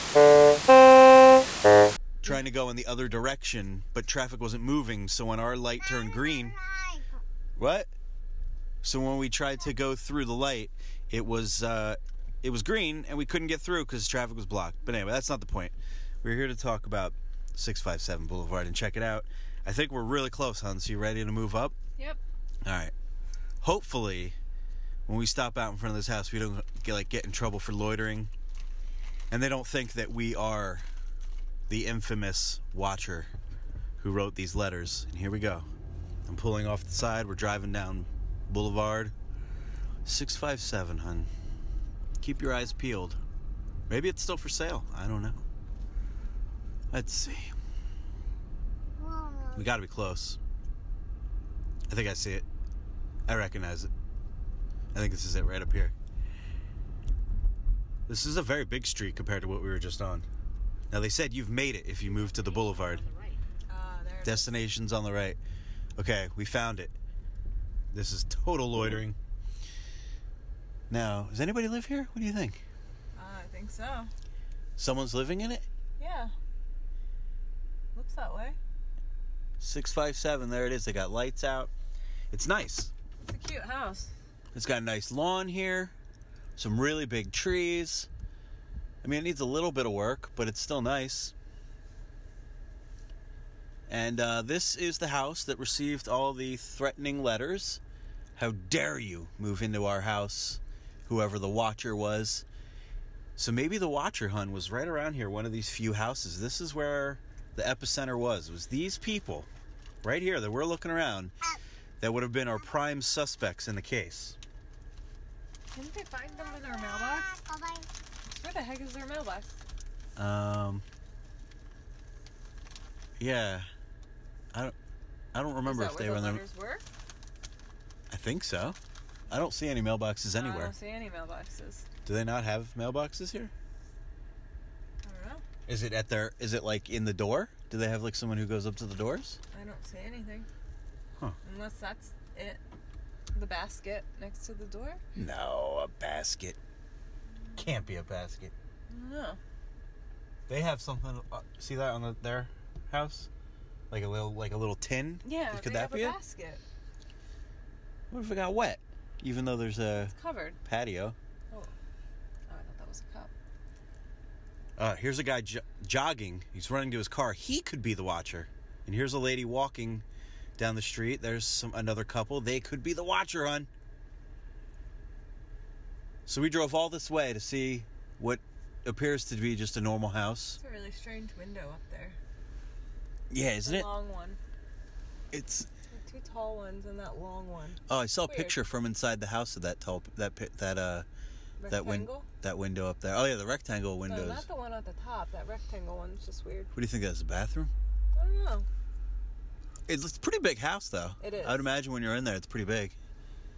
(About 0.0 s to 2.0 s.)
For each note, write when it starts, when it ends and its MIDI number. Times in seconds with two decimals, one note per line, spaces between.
0.15 0.51 50
0.69 1.36 60
1.64 1.84 44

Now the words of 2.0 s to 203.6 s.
trying to go in the other direction, but traffic wasn't moving. So when our light turned green, What? So when we tried to go through the light, it was uh, it was green and we couldn't get through because traffic was blocked. But anyway, that's not the point. We're here to talk about 657 Boulevard and check it out. I think we're really close, hon. So you ready to move up? Yep. All right. Hopefully, when we stop out in front of this house, we don't get like get in trouble for loitering, and they don't think that we are the infamous watcher who wrote these letters. And here we go. I'm pulling off the side. We're driving down Boulevard 657, hun. Keep your eyes peeled. Maybe it's still for sale. I don't know. Let's see. We got to be close. I think I see it. I recognize it. I think this is it right up here. This is a very big street compared to what we were just on. Now they said you've made it if you move to the boulevard. Destination's on the right. Okay, we found it. This is total loitering. Now, does anybody live here? What do you think? Uh, I think so. Someone's living in it? Yeah. Looks that way. 657, there it is. They got lights out. It's nice. It's a cute house. It's got a nice lawn here, some really big trees. I mean, it needs a little bit of work, but it's still nice. And uh, this is the house that received all the threatening letters. How dare you move into our house, whoever the watcher was. So maybe the watcher hun was right around here, one of these few houses. This is where the epicenter was. It was these people right here that we're looking around that would have been our prime suspects in the case. Didn't they find them in our mailbox? Where the heck is their mailbox? Um. Yeah, I don't. I don't remember if they were the in there. were? I think so. I don't see any mailboxes anywhere. I don't see any mailboxes. Do they not have mailboxes here? I don't know. Is it at their? Is it like in the door? Do they have like someone who goes up to the doors? I don't see anything. Huh. Unless that's it. The basket next to the door? No, a basket. Can't be a basket. I. They have something. Uh, see that on the, their house? Like a little, like a little tin. Yeah, Could they that have be a it? basket. What if it got wet? Even though there's a It's covered. patio. Oh. oh, I thought that was a cup. Uh, here's a guy jo- jogging. He's running to his car. He could be the watcher. And here's a lady walking down the street. There's some another couple. They could be the watcher, hun. So we drove all this way to see what appears to be just a normal house. It's a really strange window up there. Yeah, isn't the it? long one. It's The two tall ones and that long one. oh, I saw a picture from inside the house of that tall that that uh that win- that window up there. Oh yeah, the rectangle windows. No, not the one at the top. That rectangle one's just weird. What do you think that's a bathroom? I don't know. It's, a pretty big house though. It is. I would imagine when you're in there, it's pretty big.